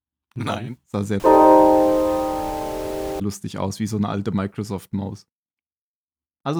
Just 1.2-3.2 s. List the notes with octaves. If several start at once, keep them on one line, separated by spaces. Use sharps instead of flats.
G3 D#4 A4 C5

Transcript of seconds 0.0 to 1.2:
Nein. Sah sehr